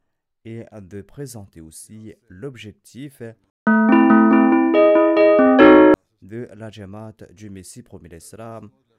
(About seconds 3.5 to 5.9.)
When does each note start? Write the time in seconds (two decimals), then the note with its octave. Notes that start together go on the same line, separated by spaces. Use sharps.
3.67 A3
3.89 C4 E4
4.10 A3
4.31 C4 E4
4.52 E4
4.74 G#4 D#5
4.95 E4
5.17 G#4 D#5
5.39 C4
5.59 D#4 F#4 A4 C#5